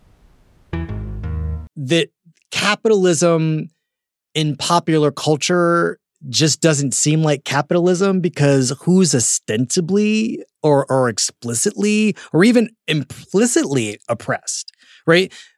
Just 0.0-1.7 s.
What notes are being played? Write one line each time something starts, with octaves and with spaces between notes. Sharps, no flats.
E2 E3
G#1 G#2
D#2